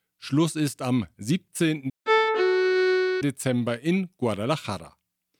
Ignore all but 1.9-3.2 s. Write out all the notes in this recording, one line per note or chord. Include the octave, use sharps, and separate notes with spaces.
A4
F#4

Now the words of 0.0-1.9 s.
Schluss ist am 17.